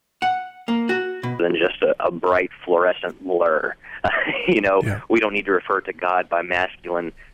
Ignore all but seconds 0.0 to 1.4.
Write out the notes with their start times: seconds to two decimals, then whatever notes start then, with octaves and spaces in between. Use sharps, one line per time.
0.22 F#5
0.68 A#3
0.89 F#4
1.23 B2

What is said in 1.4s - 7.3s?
than just a, a bright fluorescent blur. you know, yeah. we don't need to refer to God by masculine